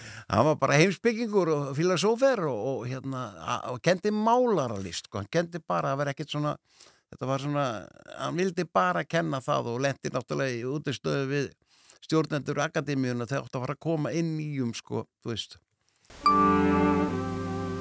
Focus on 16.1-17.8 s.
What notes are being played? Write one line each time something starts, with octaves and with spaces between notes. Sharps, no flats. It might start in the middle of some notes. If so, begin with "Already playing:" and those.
F2 D3 G3 D4 D6
G2 F3 C4 G4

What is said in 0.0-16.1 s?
hann var bara heimsbyggingur og filosófer og, og hérna og kendi málaralist sko. hann kendi bara að vera ekkit svona þetta var svona, hann vildi bara kenna það og lendi náttúrulega í útistöðu við stjórnendur akademíuna þegar átt að fara að koma inn nýjum sko, þú veist